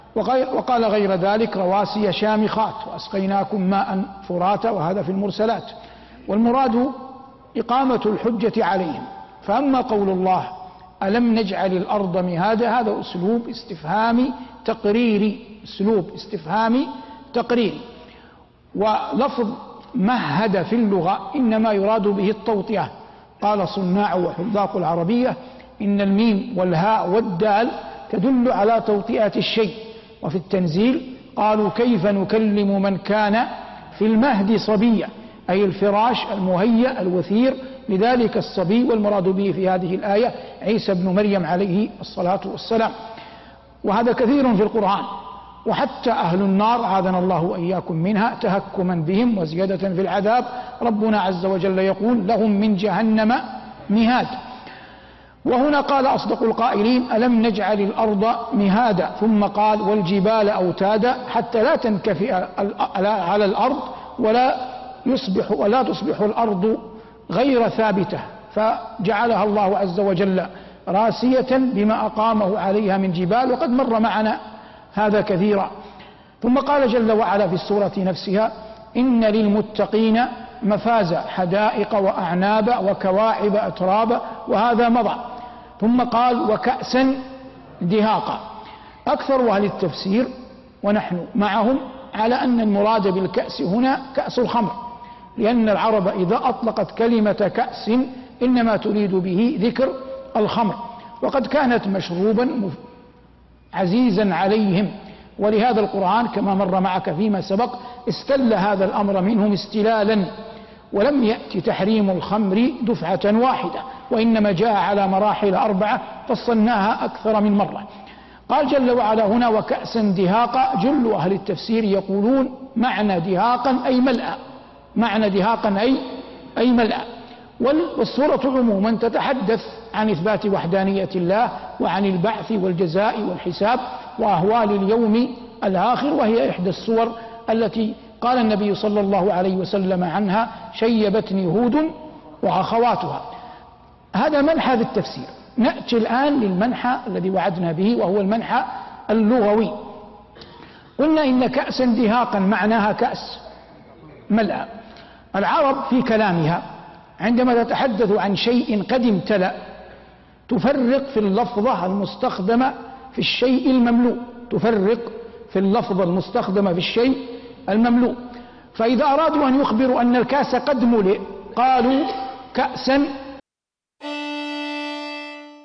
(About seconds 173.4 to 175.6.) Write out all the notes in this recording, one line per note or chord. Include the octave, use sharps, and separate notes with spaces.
D4 E5